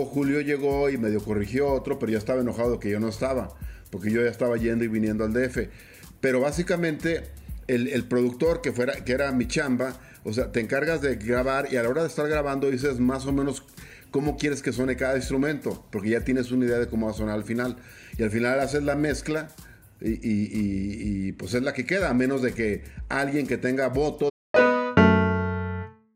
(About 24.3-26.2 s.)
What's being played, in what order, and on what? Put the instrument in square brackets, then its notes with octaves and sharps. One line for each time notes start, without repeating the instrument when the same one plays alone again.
[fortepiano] B3 B4 D#5
[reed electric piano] F#2 F6 [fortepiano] A3